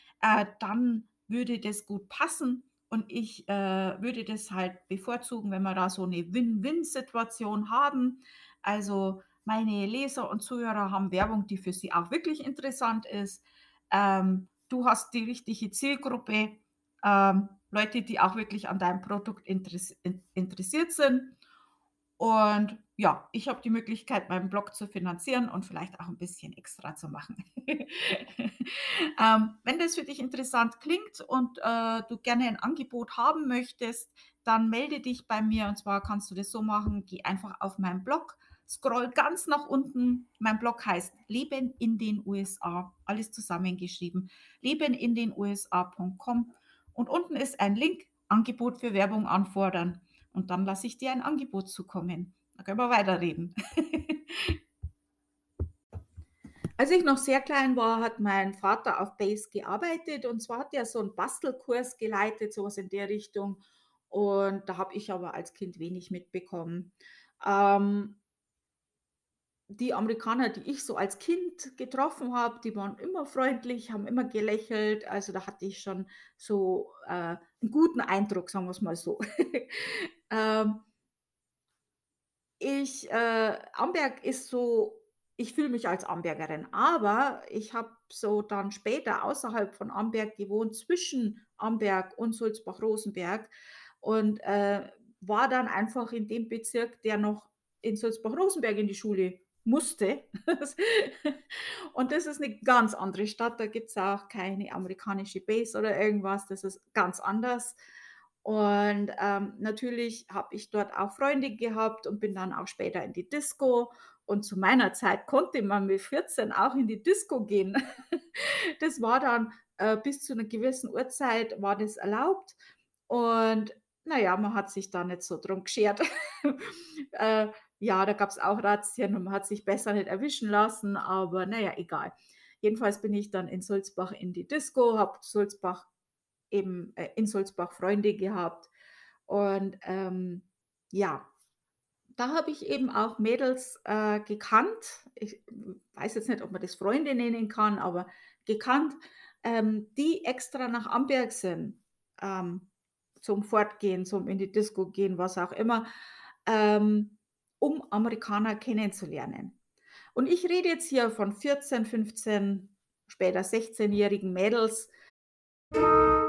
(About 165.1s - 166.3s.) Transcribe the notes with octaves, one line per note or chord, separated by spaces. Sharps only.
D#4 A4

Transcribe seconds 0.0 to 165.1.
äh, dann würde das gut passen. Und ich äh, würde das halt bevorzugen, wenn wir da so eine Win-Win-Situation haben. Also meine Leser und Zuhörer haben Werbung, die für sie auch wirklich interessant ist. Ähm, du hast die richtige Zielgruppe, ähm, Leute, die auch wirklich an deinem Produkt interess interessiert sind. Und ja, ich habe die Möglichkeit, meinen Blog zu finanzieren und vielleicht auch ein bisschen extra zu machen. ähm, wenn das für dich interessant klingt und äh, du gerne ein Angebot haben möchtest, dann melde dich bei mir. Und zwar kannst du das so machen, geh einfach auf meinen Blog, scroll ganz nach unten. Mein Blog heißt Leben in den USA, alles zusammengeschrieben, lebenindenusa.com. Und unten ist ein Link, Angebot für Werbung anfordern. Und dann lasse ich dir ein Angebot zukommen. Da können wir weiterreden. Als ich noch sehr klein war, hat mein Vater auf Base gearbeitet und zwar hat er so einen Bastelkurs geleitet, sowas in der Richtung. Und da habe ich aber als Kind wenig mitbekommen. Ähm, die Amerikaner, die ich so als Kind getroffen habe, die waren immer freundlich, haben immer gelächelt. Also da hatte ich schon so äh, einen guten Eindruck, sagen wir es mal so. ähm, ich, äh, Amberg ist so, ich fühle mich als Ambergerin, aber ich habe so dann später außerhalb von Amberg gewohnt, zwischen Amberg und Sulzbach-Rosenberg und äh, war dann einfach in dem Bezirk, der noch in Sulzbach-Rosenberg in die Schule musste. und das ist eine ganz andere Stadt. Da gibt es auch keine amerikanische Base oder irgendwas. Das ist ganz anders. Und ähm, natürlich habe ich dort auch Freunde gehabt und bin dann auch später in die Disco. Und zu meiner Zeit konnte man mit 14 auch in die Disco gehen. das war dann äh, bis zu einer gewissen Uhrzeit war das erlaubt. Und naja, man hat sich da nicht so drum geschert. äh, ja, da gab es auch Razzien und man hat sich besser nicht erwischen lassen, aber naja, egal. Jedenfalls bin ich dann in Sulzbach in die Disco, habe Sulzbach eben äh, in Sulzbach Freunde gehabt und ähm, ja, da habe ich eben auch Mädels äh, gekannt. Ich weiß jetzt nicht, ob man das Freunde nennen kann, aber gekannt, ähm, die extra nach Amberg sind ähm, zum Fortgehen, zum in die Disco gehen, was auch immer. Ähm, um Amerikaner kennenzulernen. Und ich rede jetzt hier von 14, 15, später 16-jährigen Mädels,